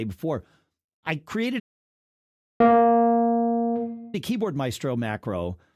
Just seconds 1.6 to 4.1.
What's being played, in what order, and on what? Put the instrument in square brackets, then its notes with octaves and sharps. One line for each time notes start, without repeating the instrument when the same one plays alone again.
[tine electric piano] A#3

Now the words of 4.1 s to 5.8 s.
a keyboard maestro macro